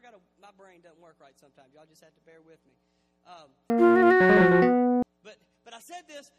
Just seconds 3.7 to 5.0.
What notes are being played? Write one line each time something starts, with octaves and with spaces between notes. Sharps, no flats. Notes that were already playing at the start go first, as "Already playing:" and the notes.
Already playing: A#3
F4
F#4
F4
F#4
F#3
G#3
F#3
F3
F3
B3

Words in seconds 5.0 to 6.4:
but, but I said this